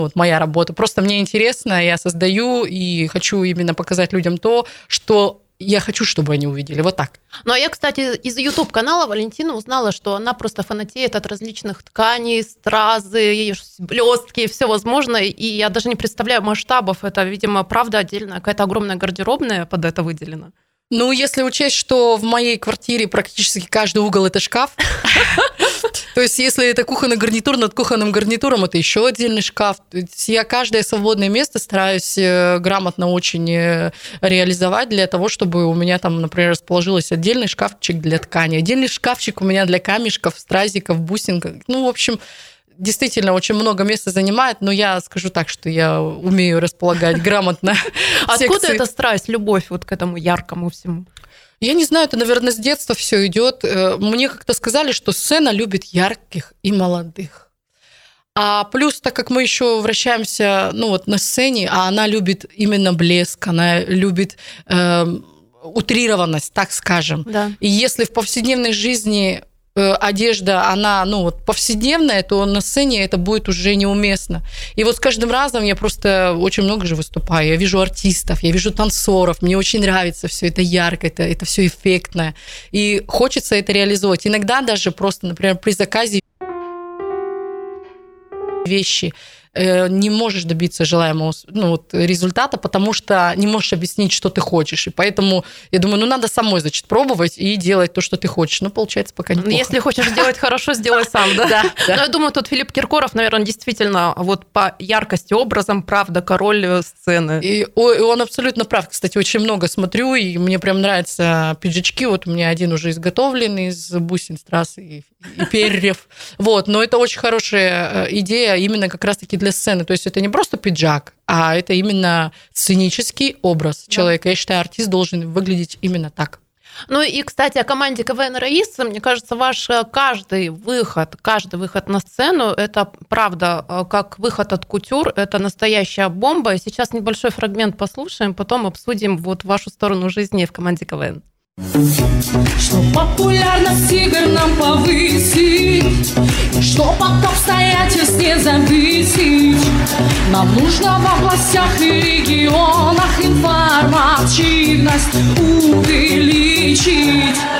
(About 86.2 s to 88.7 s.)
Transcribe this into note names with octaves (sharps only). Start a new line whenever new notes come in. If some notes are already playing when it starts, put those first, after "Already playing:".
F#4
F4
G4
F#4
G4
G#4
G4